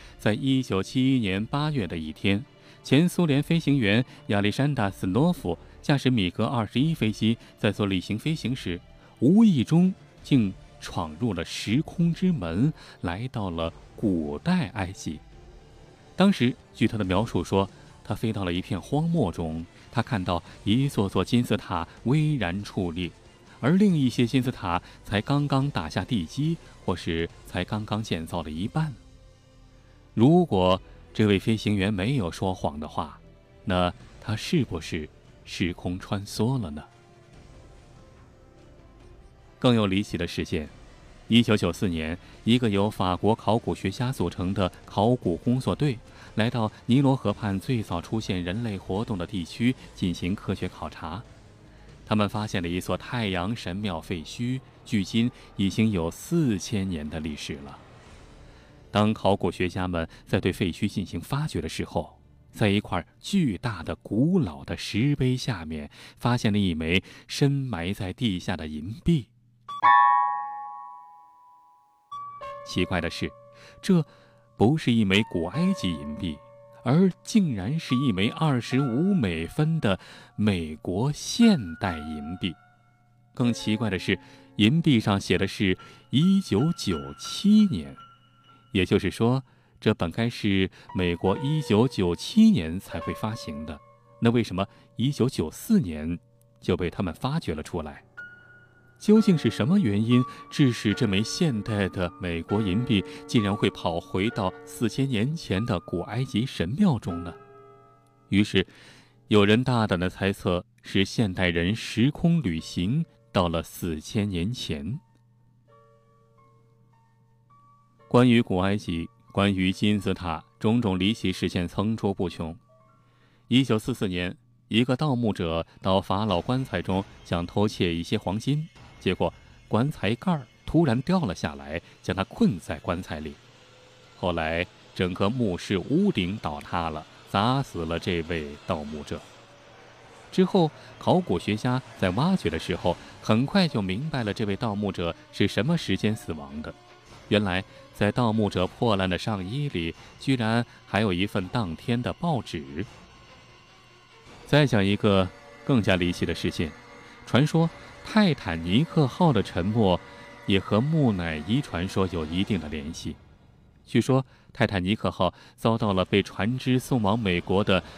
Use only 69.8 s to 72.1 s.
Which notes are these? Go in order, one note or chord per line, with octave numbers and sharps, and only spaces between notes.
G#5 B5 C#6 A6 A#6